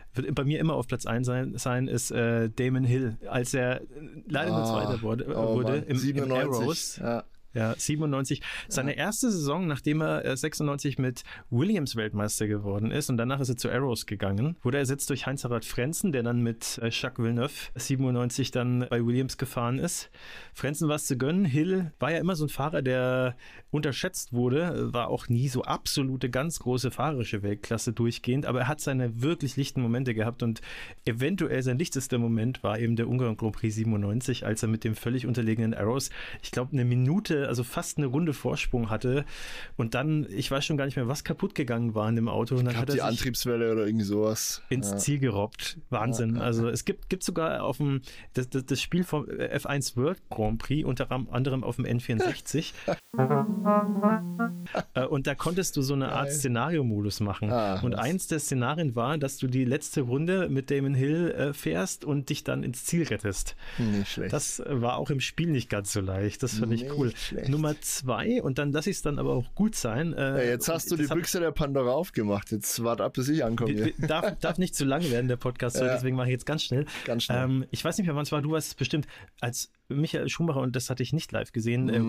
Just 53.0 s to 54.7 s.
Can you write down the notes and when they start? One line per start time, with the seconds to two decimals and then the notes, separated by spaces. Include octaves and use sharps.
53.14 A#3
53.18 C3 A3
53.29 D3 A3
53.34 C#3 G#3
53.49 F#3
53.65 G3 G#3
53.80 G#3
53.95 G3
54.03 G#3
54.09 F3 A3
54.39 A#3